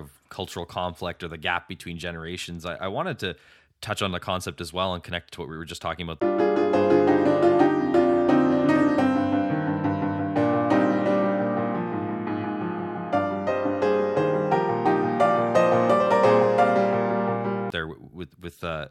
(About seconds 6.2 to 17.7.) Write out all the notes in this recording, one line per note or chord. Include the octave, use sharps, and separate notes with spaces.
G3 D4 F4
G3 F4 G#4
G2 F4 G#4
G2 G#4 C5
D3 F4 G#4
D3 D#4 G4
D3 D4
G2 D4 F4
D3 D#4 G4
F2
F2 D4 F4
F2
D3 C4 D#4
F2
D4
D3
D#4
D4
D3
G2 C4
G2
G2
D#3
G2
G2
G2
G2
A#2 D4
A#2
G3 C4 D#4
G3
G3 D4
G3
A#2
A#2
F3
G#2
G#2
G#2
G#2
F3
F3
F3
G2 D5 F5
G3
G3 C5 D#5
G2
G3 G#4 C5
G3
D#3 G#4 C5
G3
F3 G4 A#4
A#2
F3 D#4 G4
A#2
F3 D5 F5
A#2
F3 C5 D#5
A#2
G3 D5
C5
G3 A#4 D5
A#2 G#4 C5
A#2
G3 D5 F5
G3
A#2
G3
A#2
G3